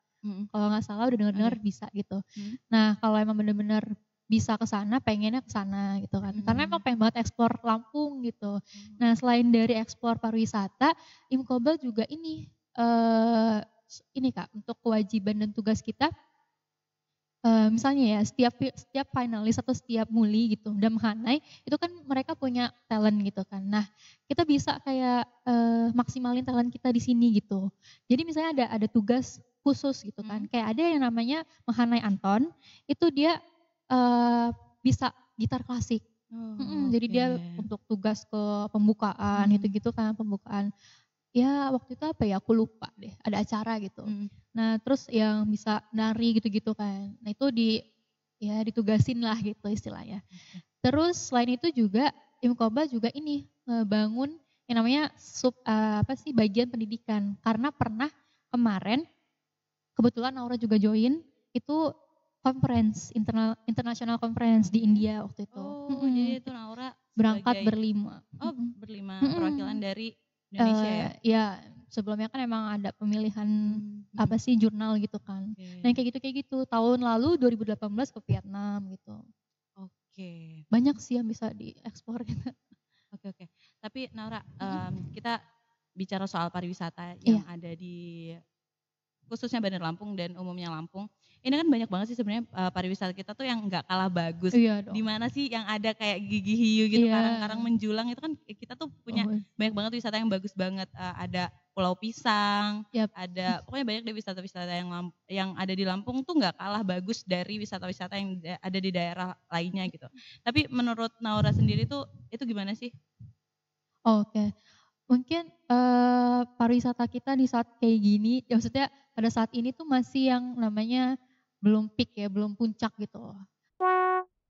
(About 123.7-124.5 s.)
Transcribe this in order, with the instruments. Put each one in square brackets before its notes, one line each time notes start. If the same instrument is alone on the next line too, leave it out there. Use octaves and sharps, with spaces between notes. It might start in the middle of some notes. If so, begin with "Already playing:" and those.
[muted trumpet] F#4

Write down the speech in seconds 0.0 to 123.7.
Hmm. Kalau nggak salah udah dengar-dengar okay. bisa gitu. Hmm. Nah, kalau emang bener-bener bisa ke sana, pengennya ke sana gitu kan. Hmm. Karena emang pengen banget eksplor Lampung gitu. Hmm. Nah, selain dari eksplor pariwisata, Imkobel juga ini uh, ini Kak, untuk kewajiban dan tugas kita uh, misalnya ya setiap setiap finalis atau setiap muli gitu dan Hanai itu kan mereka punya talent gitu kan. Nah kita bisa kayak uh, maksimalin talent kita di sini gitu. Jadi misalnya ada ada tugas khusus gitu kan. Hmm. Kayak ada yang namanya Mahanai Anton itu dia uh, bisa gitar klasik. Oh, hmm, okay. Jadi dia untuk tugas ke pembukaan hmm. itu gitu kan pembukaan ya waktu itu apa ya aku lupa deh ada acara gitu hmm. nah terus yang bisa nari gitu-gitu kan nah itu di ya ditugasin lah gitu istilahnya okay. terus selain itu juga Imkoba juga ini bangun yang namanya sub uh, apa sih bagian pendidikan karena pernah kemarin kebetulan Naura juga join itu conference internal international conference di India waktu itu. Oh, -hmm. jadi itu Naura berangkat berlima. Oh, berlima -hmm. perwakilan dari Indonesia uh, ya? Ya, sebelumnya kan emang ada pemilihan hmm. apa sih jurnal gitu kan. Okay. Nah kayak gitu kayak gitu. Tahun lalu 2018 ke Vietnam gitu. Oke. Okay. Banyak sih yang bisa diekspor gitu. Oke okay, oke. Okay. Tapi Naura, um, kita bicara soal pariwisata yang yeah. ada di khususnya Bandar Lampung dan umumnya Lampung. Ini kan banyak banget sih sebenarnya uh, pariwisata kita tuh yang nggak kalah bagus. Iya dong. Di mana sih yang ada kayak gigi hiu gitu, iya. karang-karang menjulang itu kan kita tuh punya oh. banyak banget wisata yang bagus banget. Uh, ada Pulau Pisang, yep. ada pokoknya banyak deh wisata-wisata yang yang ada di Lampung tuh nggak kalah bagus dari wisata-wisata yang ada di daerah lainnya gitu. Tapi menurut Naura sendiri tuh itu gimana sih? Oke. Okay mungkin uh, pariwisata kita di saat kayak gini, ya maksudnya pada saat ini tuh masih yang namanya belum peak ya, belum puncak gitu loh.